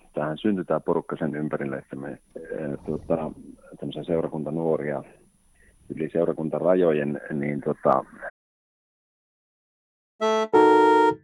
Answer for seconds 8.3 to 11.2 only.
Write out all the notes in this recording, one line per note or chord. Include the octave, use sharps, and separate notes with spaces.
A3 E5
D#4 F#4 A4 A#4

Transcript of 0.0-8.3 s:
tähän syntyi tämä porukka sen ympärille, että me e, tuota, seurakuntanuoria yli seurakuntarajojen niin tota,